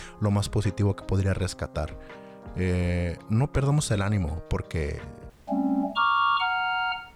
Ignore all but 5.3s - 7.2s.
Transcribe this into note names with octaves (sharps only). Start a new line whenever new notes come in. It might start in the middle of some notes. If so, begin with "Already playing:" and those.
G3 A3 C4 C#4
A#5 C#6 D6 F6
F#5 A#5 F6